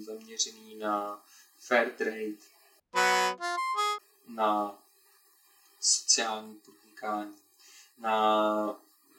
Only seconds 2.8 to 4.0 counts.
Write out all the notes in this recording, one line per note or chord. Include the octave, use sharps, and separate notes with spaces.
F#3 B3 B4
F4
C6
G#4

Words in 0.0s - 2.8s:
zaměřený na fair trade,